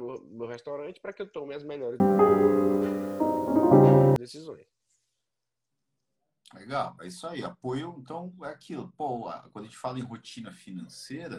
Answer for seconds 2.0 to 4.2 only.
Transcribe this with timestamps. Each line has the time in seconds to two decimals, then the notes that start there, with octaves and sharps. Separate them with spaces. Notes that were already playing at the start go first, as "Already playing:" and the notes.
Already playing: G2 G3 C4 G4
2.19 G#4
3.20 D#4
3.47 C#4
3.56 D#4
3.63 F4
3.71 C#3 G3 C4 D#4 G4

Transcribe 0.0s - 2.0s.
meu, meu restaurante para que eu tome as melhores